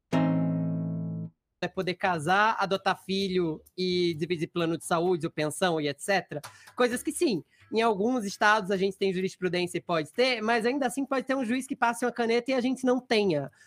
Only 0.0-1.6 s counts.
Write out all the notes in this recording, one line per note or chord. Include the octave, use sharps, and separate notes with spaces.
A2 E3 C4 C#4 D#4 A#5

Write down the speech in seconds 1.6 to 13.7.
é poder casar, adotar filho e dividir plano de saúde ou pensão e etc. Coisas que sim, em alguns estados a gente tem jurisprudência e pode ter, mas ainda assim pode ter um juiz que passe uma caneta e a gente não tenha.